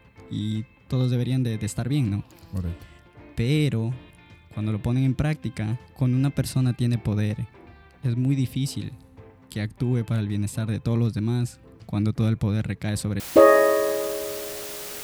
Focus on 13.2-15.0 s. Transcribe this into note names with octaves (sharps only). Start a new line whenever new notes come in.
E4 G#4 C#5 D#5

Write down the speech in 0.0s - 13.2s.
y todos deberían de, de estar bien, ¿no? Correcto. Pero cuando lo ponen en práctica, cuando una persona tiene poder, es muy difícil que actúe para el bienestar de todos los demás cuando todo el poder recae sobre